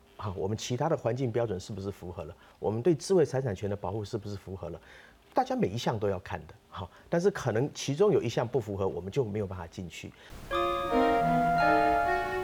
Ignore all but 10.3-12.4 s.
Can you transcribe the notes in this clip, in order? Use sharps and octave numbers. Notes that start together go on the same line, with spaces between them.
F4 C#5 D6 D#6
C4 D#4 A#4 F5
D#3 E3 B3
D#4 A4 D5 G#5 F6
F#4